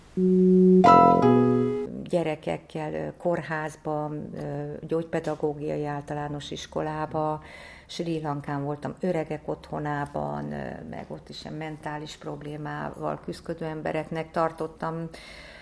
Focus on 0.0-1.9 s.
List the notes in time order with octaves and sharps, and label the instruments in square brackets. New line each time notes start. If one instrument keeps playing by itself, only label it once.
[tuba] F#3
[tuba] F1 [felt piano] F5 B5 E6
[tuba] B2 [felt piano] G#4